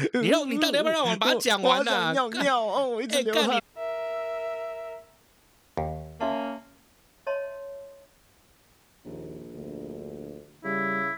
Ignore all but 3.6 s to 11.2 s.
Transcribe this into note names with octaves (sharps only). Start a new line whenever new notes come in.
A#4 E5
D#2
A#3 C#4 F#4 E5 A5
C#5 D#5 E5 A5 C6
A#1 D#2
D2
C#3 G3 E4